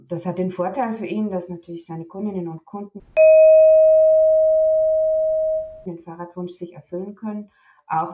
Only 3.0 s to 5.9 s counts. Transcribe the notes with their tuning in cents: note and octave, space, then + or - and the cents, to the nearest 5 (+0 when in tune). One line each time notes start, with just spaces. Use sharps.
D#5 +25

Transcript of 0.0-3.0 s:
das hat den Vorteil für ihn, dass natürlich seine Kundinnen und Kunden